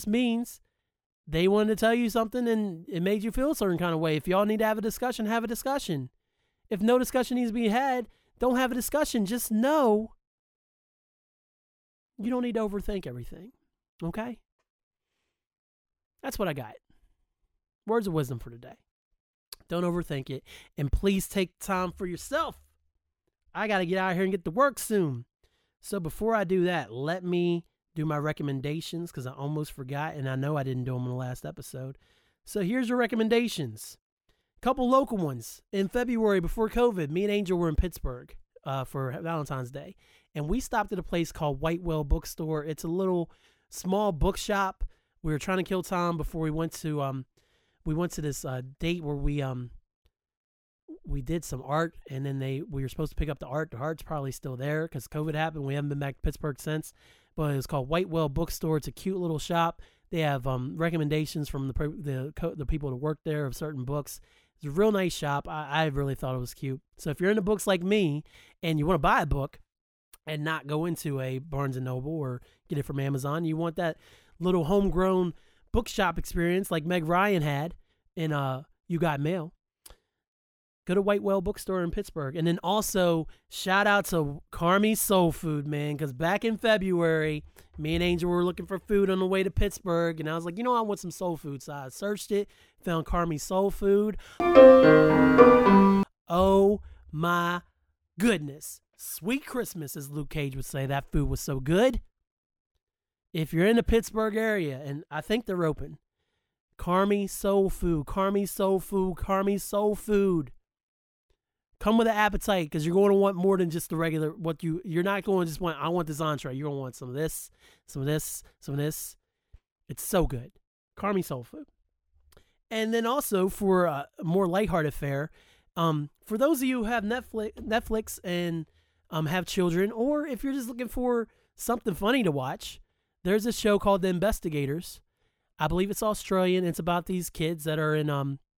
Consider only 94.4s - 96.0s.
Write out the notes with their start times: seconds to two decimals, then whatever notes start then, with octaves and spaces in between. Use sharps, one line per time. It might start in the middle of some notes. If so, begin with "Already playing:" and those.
Already playing: F4 D6
94.55 C4
94.83 D#3
95.10 F2
95.38 B3 D6
95.66 G3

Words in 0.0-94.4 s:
means they wanted to tell you something and it made you feel a certain kind of way. If y'all need to have a discussion, have a discussion. If no discussion needs to be had, don't have a discussion. Just know you don't need to overthink everything. Okay? That's what I got. Words of wisdom for today. Don't overthink it. And please take time for yourself. I got to get out here and get to work soon. So before I do that, let me do my recommendations because I almost forgot and I know I didn't do them in the last episode. So here's your recommendations. Couple local ones. In February before COVID, me and Angel were in Pittsburgh uh, for Valentine's Day, and we stopped at a place called White Whale Bookstore. It's a little small bookshop. We were trying to kill time before we went to um we went to this uh, date where we um we did some art and then they we were supposed to pick up the art. The art's probably still there because COVID happened. We haven't been back to Pittsburgh since. But it's called White Whale Bookstore. It's a cute little shop. They have um, recommendations from the the the people that work there of certain books. It's a real nice shop. I, I really thought it was cute. So if you're into books like me and you want to buy a book and not go into a Barnes and Noble or get it from Amazon, you want that little homegrown bookshop experience like Meg Ryan had in uh You Got Mail go to White Whale Bookstore in Pittsburgh. And then also shout out to Carmi Soul Food, man, because back in February, me and Angel were looking for food on the way to Pittsburgh. And I was like, you know, I want some soul food. So I searched it, found Carmi Soul Food.